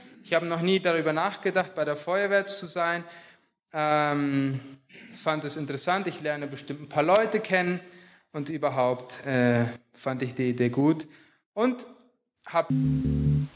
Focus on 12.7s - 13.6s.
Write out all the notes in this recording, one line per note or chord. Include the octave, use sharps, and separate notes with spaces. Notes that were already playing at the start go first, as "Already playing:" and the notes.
Already playing: D3 C4
D2
D2
D3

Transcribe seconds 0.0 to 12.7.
Ich habe noch nie darüber nachgedacht, bei der Feuerwehr zu sein. Ähm, fand es interessant. Ich lerne bestimmt ein paar Leute kennen und überhaupt äh, fand ich die Idee gut und habe